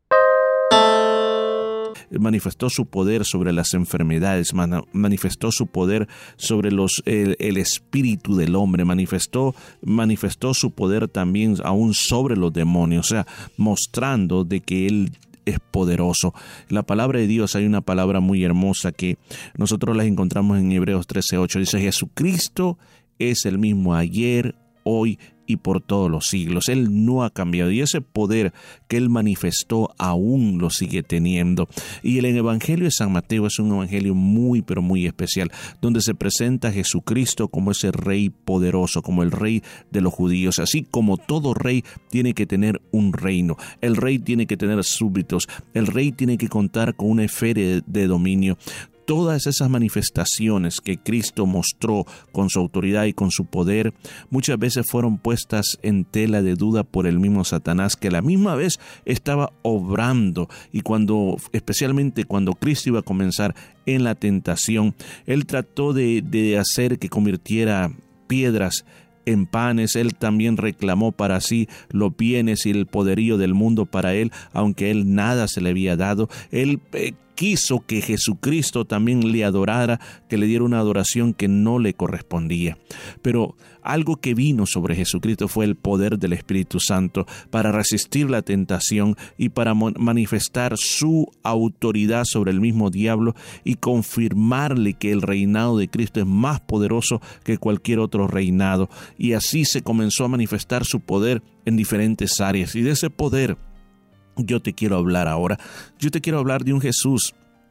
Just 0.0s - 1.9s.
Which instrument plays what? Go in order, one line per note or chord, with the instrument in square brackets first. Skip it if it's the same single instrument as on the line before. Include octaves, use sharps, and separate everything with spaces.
[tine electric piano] C5 D#5
[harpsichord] A3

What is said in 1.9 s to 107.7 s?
manifestó su poder sobre las enfermedades, manifestó su poder sobre los el, el espíritu del hombre, manifestó manifestó su poder también aún sobre los demonios, o sea, mostrando de que él es poderoso. La palabra de Dios, hay una palabra muy hermosa que nosotros la encontramos en Hebreos 13:8. Dice, Jesucristo es el mismo ayer, hoy y por todos los siglos. Él no ha cambiado y ese poder que Él manifestó aún lo sigue teniendo. Y el Evangelio de San Mateo es un Evangelio muy pero muy especial, donde se presenta a Jesucristo como ese rey poderoso, como el rey de los judíos. Así como todo rey tiene que tener un reino, el rey tiene que tener súbditos, el rey tiene que contar con una esfera de dominio todas esas manifestaciones que Cristo mostró con su autoridad y con su poder, muchas veces fueron puestas en tela de duda por el mismo Satanás, que a la misma vez estaba obrando y cuando, especialmente cuando Cristo iba a comenzar en la tentación, él trató de, hacer que convirtiera piedras en panes, él también reclamó para sí los bienes y el poderío del mundo para él, aunque él nada se le había dado. Él eh, quiso que Jesucristo también le adorara, que le diera una adoración que no le correspondía. Pero algo que vino sobre Jesucristo fue el poder del Espíritu Santo para resistir la tentación y para manifestar su autoridad sobre el mismo diablo y confirmarle que el reinado de Cristo es más poderoso que cualquier otro reinado. Y así se comenzó a manifestar su poder en diferentes áreas. Y de ese poder yo te quiero hablar ahora. Yo te quiero hablar de un Jesús